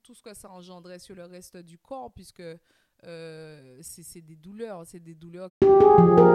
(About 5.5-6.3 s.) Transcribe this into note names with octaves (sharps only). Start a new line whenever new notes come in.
G4
G#4
F3
A#4